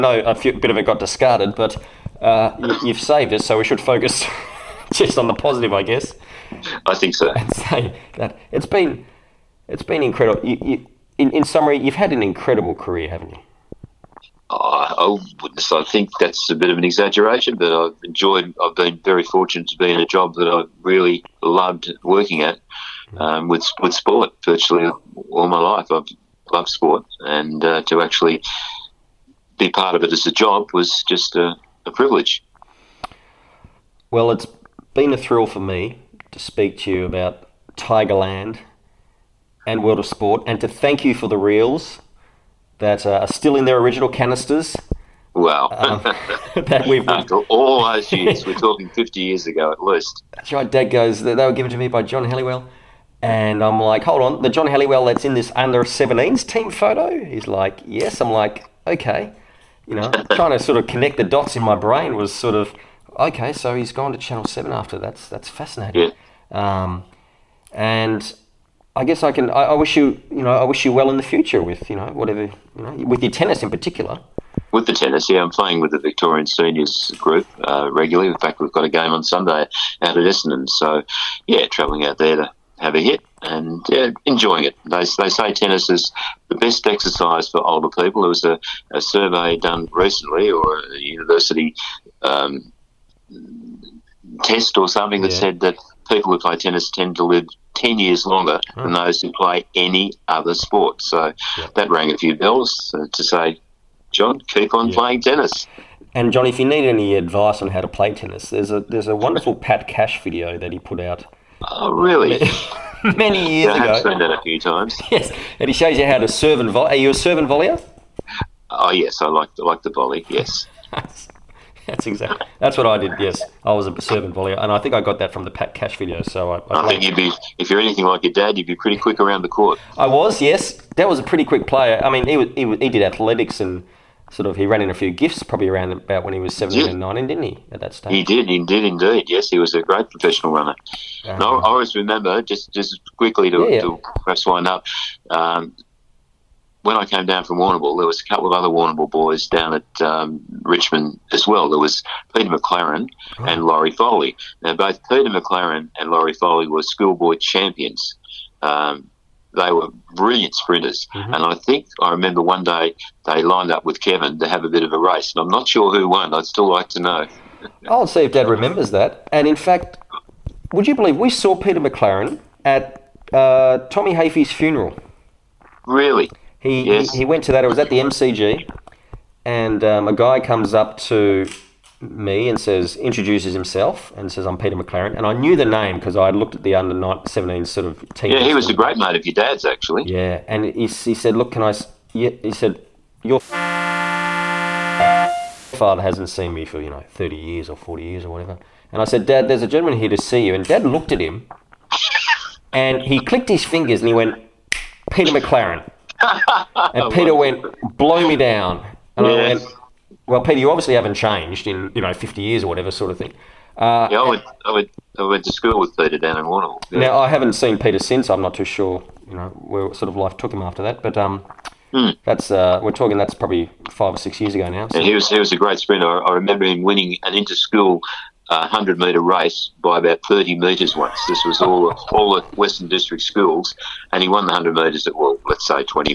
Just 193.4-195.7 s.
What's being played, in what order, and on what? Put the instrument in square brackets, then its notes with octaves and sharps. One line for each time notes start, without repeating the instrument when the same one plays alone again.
[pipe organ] F3 D4
[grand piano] F5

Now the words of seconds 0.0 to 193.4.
know a few, bit of it got discarded, but uh, you, you've saved it. So we should focus just on the positive, I guess. I think so. and say that it's been it's been incredible. You, you, in, in summary, you've had an incredible career, haven't you? I, I wouldn't I think that's a bit of an exaggeration, but I've enjoyed, I've been very fortunate to be in a job that I've really loved working at um, with, with sport virtually all my life. I've loved sport, and uh, to actually be part of it as a job was just a, a privilege. Well, it's been a thrill for me to speak to you about Tigerland and World of Sport, and to thank you for the reels that uh, are still in their original canisters. Wow. Um, that we've After all those years, we're talking 50 years ago at least. That's right. Dad goes, they they were given to me by John Halliwell. And I'm like, hold on, the John Halliwell that's in this under 17s team photo? He's like, yes. I'm like, okay. You know, trying to sort of connect the dots in my brain was sort of, okay, so he's gone to Channel 7 after. That's that's fascinating. Um, and I guess I can, I, I wish you, you know, I wish you well in the future with, you know, whatever, you know, with your tennis in particular. With the tennis, yeah, I'm playing with the Victorian seniors group uh, regularly. In fact, we've got a game on Sunday out at Essendon. So, yeah, travelling out there to have a hit and yeah, enjoying it. They, they say tennis is the best exercise for older people. There was a, a survey done recently, or a university um, test or something that Yeah. said that people who play tennis tend to live 10 years longer than Hmm. those who play any other sport. So Yeah. that rang a few bells uh, to say, John, keep on Yeah. playing tennis. And John, if you need any advice on how to play tennis, there's a there's a wonderful Pat Cash video that he put out Oh, really? many years I ago. seen that a few times. Yes, and he shows you how to serve and volley. Are you a serve and volleyer? Oh, yes, I like, I like the volley, yes. That's exactly. That's what I did. Yes, I was a servant and volleyer, and I think I got that from the Pat Cash video. So I, I, I think you'd be, if you're anything like your dad, you'd be pretty quick around the court. I was. Yes, that was a pretty quick player. I mean, he was, he, was, he did athletics and sort of he ran in a few gifts probably around about when he was seventeen Yeah. and nineteen, didn't he? At that stage. He did, he did indeed. Yes, he was a great professional runner. Um, And I, I always remember, just just quickly to, Yeah, yeah. to perhaps wind up, um, when I came down from Warrnambool, there was a couple of other Warrnambool boys down at um, Richmond as well. There was Peter McLaren and Laurie Foley. Now, both Peter McLaren and Laurie Foley were schoolboy champions. Um, they were brilliant sprinters, Mhm. and I think I remember one day they lined up with Kevin to have a bit of a race, and I'm not sure who won. I'd still like to know. I'll see if Dad remembers that. And in fact, would you believe we saw Peter McLaren at uh, Tommy Hafey's funeral? Really? He, Yes. he he went to that. It was at the MCG, and um, a guy comes up to me and says, introduces himself and says, "I'm Peter McLaren," and I knew the name because I had looked at the under 17 sort of team. Yeah, he was a great mate of your dad's, actually. Yeah, and he, he said, "Look, can I?" Yeah, he said, "Your